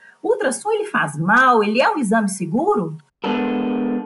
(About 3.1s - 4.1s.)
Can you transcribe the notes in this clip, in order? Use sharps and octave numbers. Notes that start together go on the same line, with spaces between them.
G#3 B3 D4 F#4 A4 A#4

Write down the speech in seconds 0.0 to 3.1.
o ultrassom ele faz mal? Ele é um exame seguro?